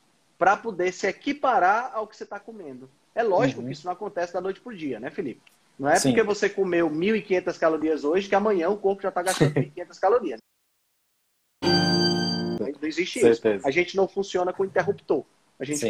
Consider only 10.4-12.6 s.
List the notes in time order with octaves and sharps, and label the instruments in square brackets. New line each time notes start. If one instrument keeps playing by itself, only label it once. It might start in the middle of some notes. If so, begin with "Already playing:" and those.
[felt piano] G1 F3 [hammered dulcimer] A#2 A4 G5 [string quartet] G6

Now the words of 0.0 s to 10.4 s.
para poder se equiparar ao que você está comendo. É lógico uhum. que isso não acontece da noite para o dia, né, Felipe? Não é Sim. porque você comeu 1.500 calorias hoje que amanhã o corpo já está gastando 1.500 calorias.